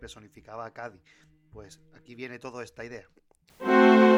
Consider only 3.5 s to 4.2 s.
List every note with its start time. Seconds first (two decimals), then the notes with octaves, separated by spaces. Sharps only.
3.64 A3 C4 F#4 C5